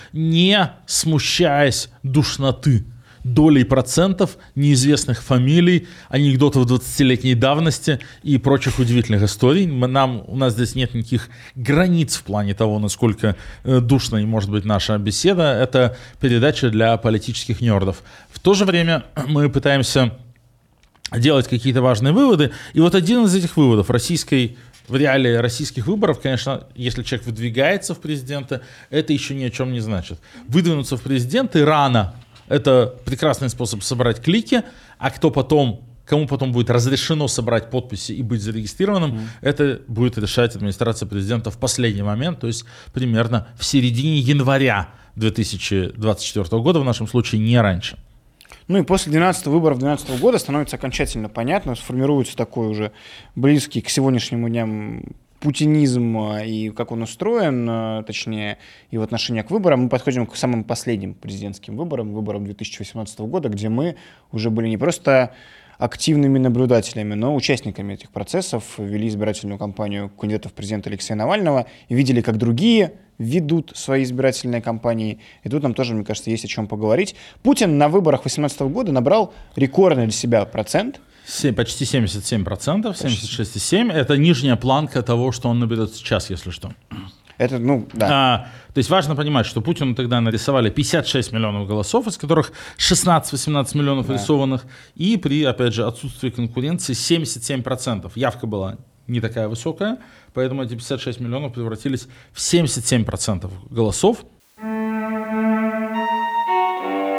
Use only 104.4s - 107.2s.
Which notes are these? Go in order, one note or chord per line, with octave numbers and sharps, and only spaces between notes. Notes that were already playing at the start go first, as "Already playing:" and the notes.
A3
A3
A#5
F#4
G2